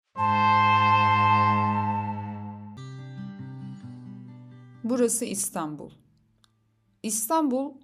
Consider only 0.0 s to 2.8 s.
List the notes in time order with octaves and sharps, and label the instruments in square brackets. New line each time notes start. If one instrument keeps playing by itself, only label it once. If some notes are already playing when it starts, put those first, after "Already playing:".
[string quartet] G#2 [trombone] C5 [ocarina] A5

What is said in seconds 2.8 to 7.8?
Burası İstanbul. İstanbul